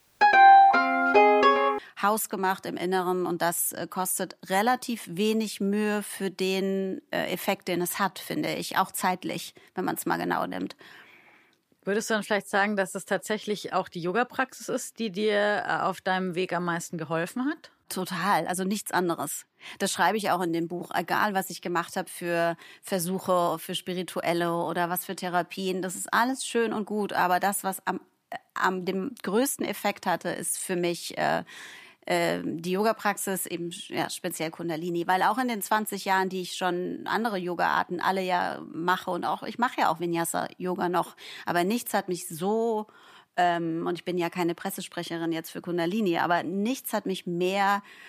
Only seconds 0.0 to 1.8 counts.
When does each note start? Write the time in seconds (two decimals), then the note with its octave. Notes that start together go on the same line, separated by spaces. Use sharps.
0.21 G#5
0.33 F4 G5
0.73 C4 F5
1.14 G#4 D#5
1.43 C#5
1.56 C4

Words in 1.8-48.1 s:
hausgemacht im Inneren und das äh, kostet relativ wenig Mühe für den äh, Effekt, den es hat, finde ich, auch zeitlich, wenn man es mal genau nimmt. Würdest du dann vielleicht sagen, dass es tatsächlich auch die Yoga-Praxis ist, die dir äh, auf deinem Weg am meisten geholfen hat? Total, also nichts anderes. Das schreibe ich auch in dem Buch. Egal, was ich gemacht habe für Versuche, für spirituelle oder was für Therapien, das ist alles schön und gut. Aber das, was am, äh, am dem größten Effekt hatte, ist für mich äh, äh, die Yoga-Praxis, eben ja, speziell Kundalini, weil auch in den 20 Jahren, die ich schon andere Yoga-Arten alle ja mache und auch, ich mache ja auch Vinyasa-Yoga noch, aber nichts hat mich so, ähm, und ich bin ja keine Pressesprecherin jetzt für Kundalini, aber nichts hat mich mehr